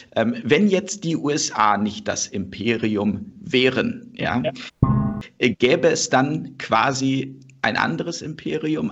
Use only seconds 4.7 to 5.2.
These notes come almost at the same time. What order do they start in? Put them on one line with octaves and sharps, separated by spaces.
C3 B3 G#3 A#3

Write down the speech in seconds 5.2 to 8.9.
Äh, gäbe es dann quasi ein anderes Imperium?